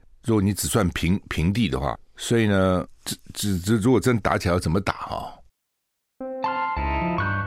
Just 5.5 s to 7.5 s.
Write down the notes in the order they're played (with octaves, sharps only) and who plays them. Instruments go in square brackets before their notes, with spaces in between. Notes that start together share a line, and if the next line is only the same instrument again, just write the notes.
[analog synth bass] C4
[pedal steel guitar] A5 C6 F6
[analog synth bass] C#2 [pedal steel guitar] D#4 E4 A5
[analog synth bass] F3
[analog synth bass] G2 [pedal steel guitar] C#6 F#6 G6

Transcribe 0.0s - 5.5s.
如果你只算平平地的话，所以呢，这这这如果真打起来要怎么打啊？